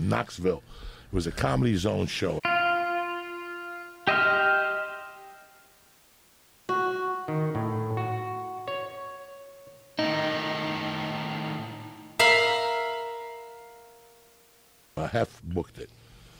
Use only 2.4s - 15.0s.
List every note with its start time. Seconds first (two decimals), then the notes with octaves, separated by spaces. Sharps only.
2.45 F4
4.07 G4 D#5 E5 C6 F6
6.69 F#4
7.28 D#3
7.55 A2
7.97 F#4
8.68 C#5
9.99 A2 D#3 D#4
12.19 A#4 E5 F5 B5